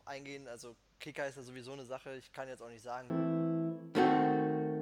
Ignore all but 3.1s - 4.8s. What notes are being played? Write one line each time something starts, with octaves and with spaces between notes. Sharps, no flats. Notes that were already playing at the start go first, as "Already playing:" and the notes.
Already playing: E3 A3 C4 E4
D#3 A3 C4 F#4